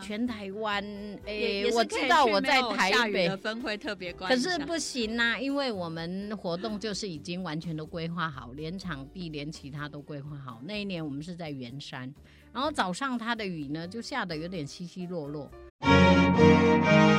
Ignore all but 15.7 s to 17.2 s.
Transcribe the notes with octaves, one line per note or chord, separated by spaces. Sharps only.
F2 C#3 F#3 C#4 A#4
F#2 D#3 A#3 A#4
D#3 G#3 D#4 A#4